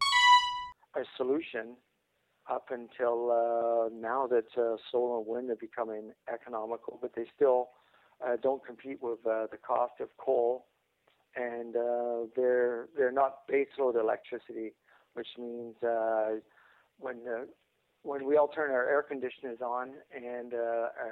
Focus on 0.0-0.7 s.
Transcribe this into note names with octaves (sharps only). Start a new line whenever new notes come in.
C#6
B5